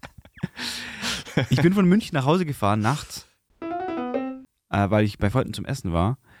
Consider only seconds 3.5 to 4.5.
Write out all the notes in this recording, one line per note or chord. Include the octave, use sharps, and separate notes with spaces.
E4
F4
F#4
E4
B3
C4